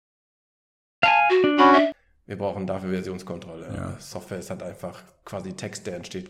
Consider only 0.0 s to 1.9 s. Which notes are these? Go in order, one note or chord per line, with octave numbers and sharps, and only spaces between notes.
F5 G#5 A5
F#4
D4
C#4 F#4 B5
E5